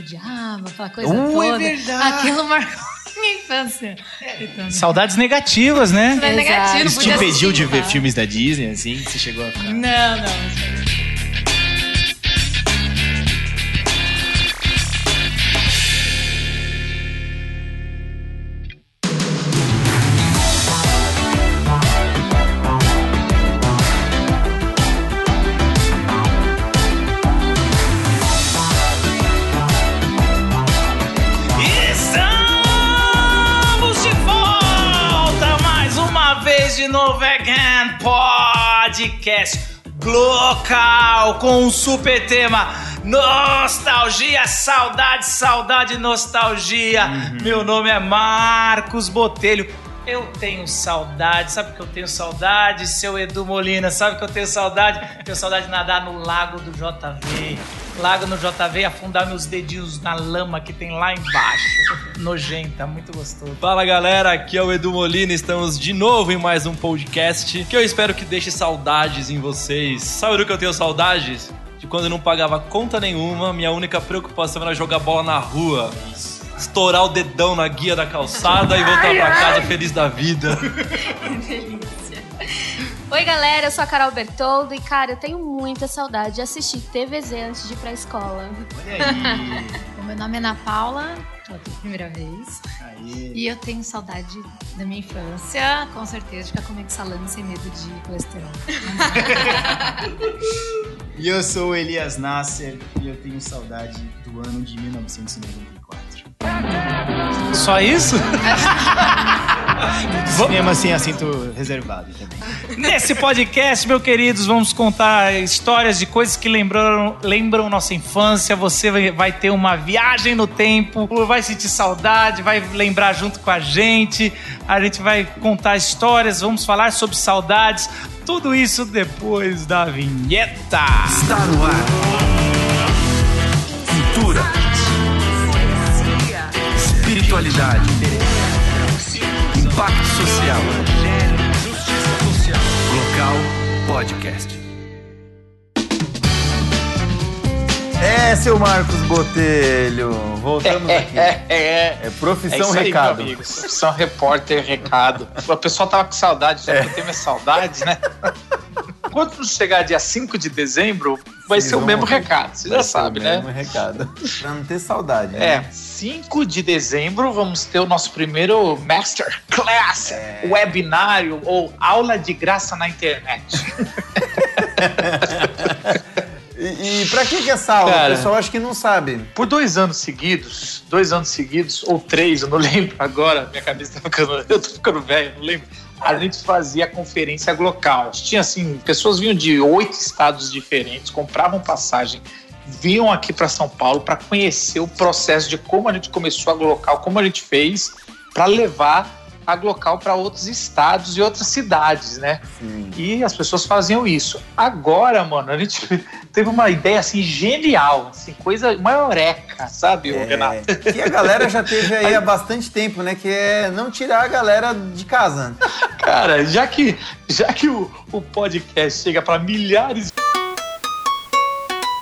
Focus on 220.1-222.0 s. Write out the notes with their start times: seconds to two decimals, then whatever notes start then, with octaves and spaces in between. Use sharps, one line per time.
220.17 D5
220.34 F#4
220.57 E5
220.84 D#6
221.06 C#6
221.33 C#5
221.70 F#4
221.82 B5